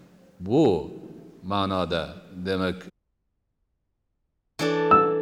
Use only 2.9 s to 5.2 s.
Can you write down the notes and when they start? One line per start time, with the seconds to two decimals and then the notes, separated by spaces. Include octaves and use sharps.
4.59 E3 D4 A4
4.91 E6